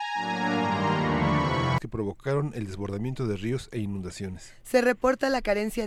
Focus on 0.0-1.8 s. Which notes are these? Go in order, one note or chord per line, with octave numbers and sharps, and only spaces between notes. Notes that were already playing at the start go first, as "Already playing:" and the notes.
Already playing: G#5 A#5
A2 F#3 A#3 D4
G2 D#3 G3 A#3 A#5 C6
D#2 D3 F3 A3 D4 B5 C#6
F2 C3 E3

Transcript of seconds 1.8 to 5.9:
que provocaron el desbordamiento de ríos e inundaciones. Se reporta la carencia